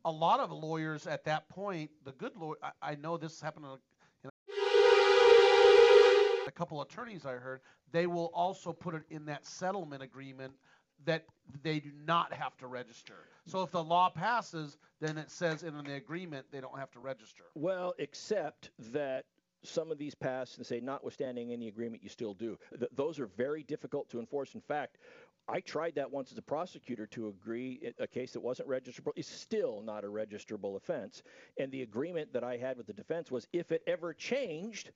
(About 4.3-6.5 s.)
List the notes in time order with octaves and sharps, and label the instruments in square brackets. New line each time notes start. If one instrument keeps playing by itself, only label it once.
[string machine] G4 G#4 A#4 B4